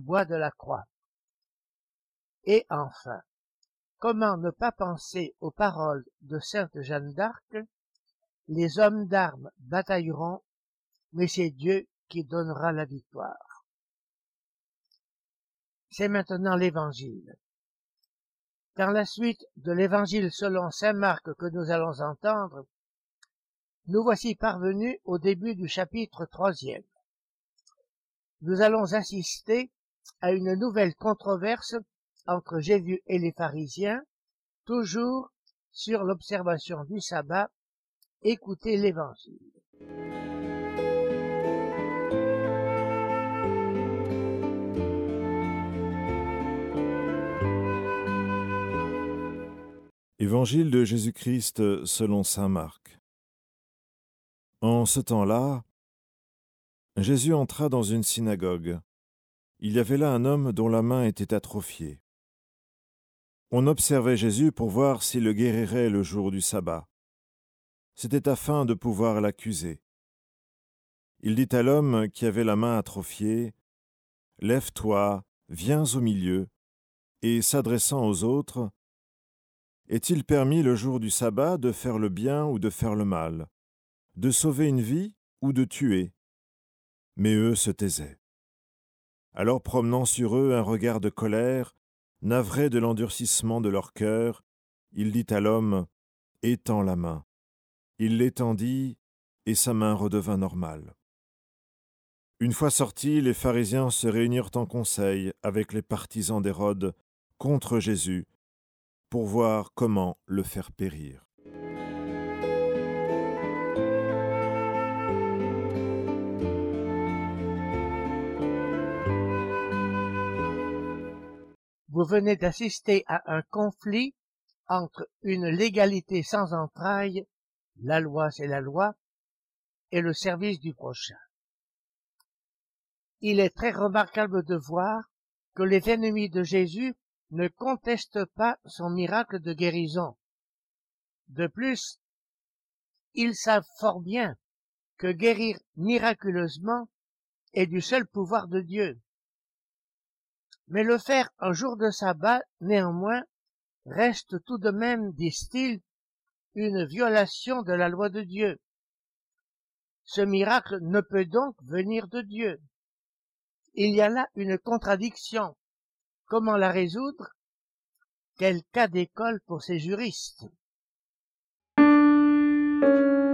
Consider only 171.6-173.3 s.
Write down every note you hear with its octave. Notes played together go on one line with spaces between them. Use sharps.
D4
C#4